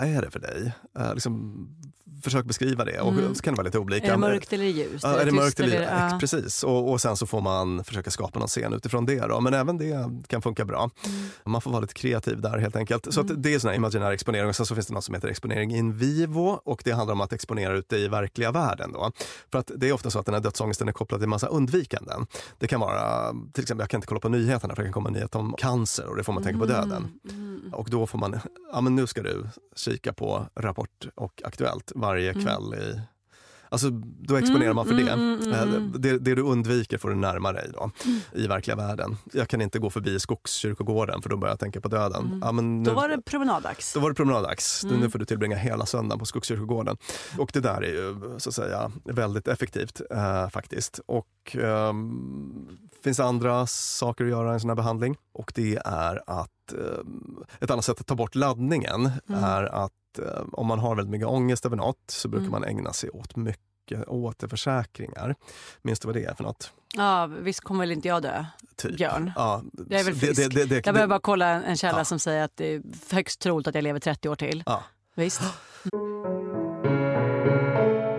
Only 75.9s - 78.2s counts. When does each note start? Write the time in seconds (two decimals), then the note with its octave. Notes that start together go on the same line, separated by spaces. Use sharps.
75.93 G#3
76.24 F#3
76.54 E3
76.84 C#3
77.15 B2
77.45 C#3
77.75 A3